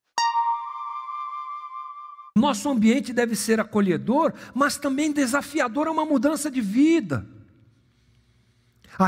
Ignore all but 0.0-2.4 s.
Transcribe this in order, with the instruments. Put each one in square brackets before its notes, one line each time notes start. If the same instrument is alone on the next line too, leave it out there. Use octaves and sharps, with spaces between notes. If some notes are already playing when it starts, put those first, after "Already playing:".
[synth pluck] A#5 [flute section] C6 D6